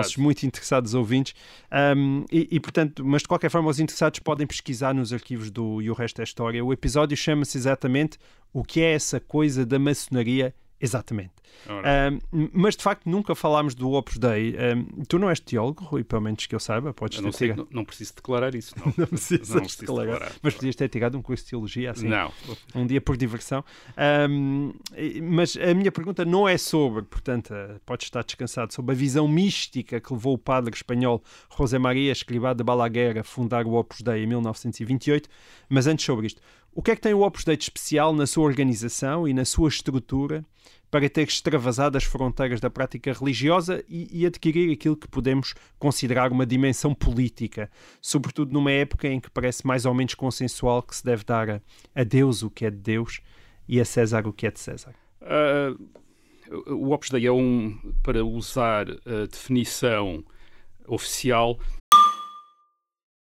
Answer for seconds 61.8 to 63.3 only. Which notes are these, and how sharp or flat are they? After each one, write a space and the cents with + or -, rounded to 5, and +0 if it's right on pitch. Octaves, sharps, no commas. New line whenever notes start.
D6 +30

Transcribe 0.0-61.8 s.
nossos muito interessados ouvintes. Um, e, e, portanto, mas de qualquer forma, os interessados podem pesquisar nos arquivos do E o Resto é História. O episódio chama-se exatamente O que é essa coisa da maçonaria? Exatamente. Um, mas de facto nunca falámos do Opus Dei. Um, tu não és teólogo, Rui, pelo menos que eu saiba. Podes eu não, ter sei, não, não preciso declarar isso, não. Não precisas não preciso declarar. declarar. Mas podias ter tirado um curso de teologia assim, Não. um dia por diversão. Um, mas a minha pergunta não é sobre, portanto, eh, podes estar descansado, sobre a visão mística que levou o padre espanhol José Maria Escrivá de Balaguer a fundar o Opus Dei em 1928, mas antes sobre isto. O que é que tem o Opus Dei de especial na sua organização e na sua estrutura para ter extravasado as fronteiras da prática religiosa e, e adquirir aquilo que podemos considerar uma dimensão política, sobretudo numa época em que parece mais ou menos consensual que se deve dar a, a Deus o que é de Deus e a César o que é de César. Uh, o Opus Dei é um, para usar a definição oficial,